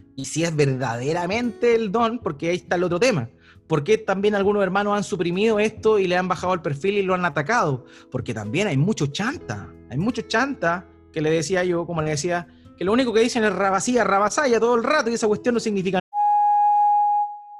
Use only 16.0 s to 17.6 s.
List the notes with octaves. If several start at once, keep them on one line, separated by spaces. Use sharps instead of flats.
G#5